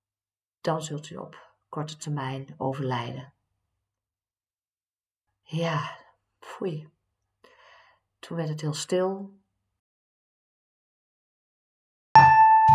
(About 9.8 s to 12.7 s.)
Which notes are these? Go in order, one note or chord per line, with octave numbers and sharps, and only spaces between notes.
A5